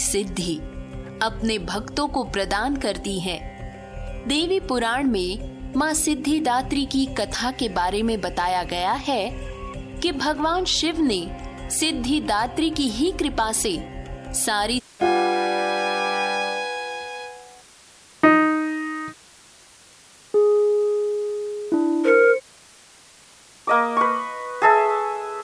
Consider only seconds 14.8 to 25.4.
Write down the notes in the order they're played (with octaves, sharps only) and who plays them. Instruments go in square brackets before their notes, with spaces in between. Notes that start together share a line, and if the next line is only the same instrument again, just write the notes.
[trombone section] G3 D4 G4 [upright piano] F4 [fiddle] B4 G#5 [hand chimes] F#5
[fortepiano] D#4
[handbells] G#4
D4 E4
[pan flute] A#4 [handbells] C5 C#7
[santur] A#3 D#5 D6
B4 C#6
G#4 A4 E5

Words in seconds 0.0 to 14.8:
सिद्धि अपने भक्तों को प्रदान करती है। देवी पुराण में माँ सिद्धिदात्री की कथा के बारे में बताया गया है कि भगवान शिव ने सिद्धिदात्री की ही कृपा से सारी